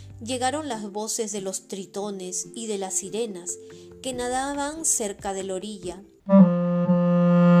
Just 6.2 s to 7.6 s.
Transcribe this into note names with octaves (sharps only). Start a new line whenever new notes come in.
G3
F3
F3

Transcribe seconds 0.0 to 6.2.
llegaron las voces de los tritones y de las sirenas, que nadaban cerca de la orilla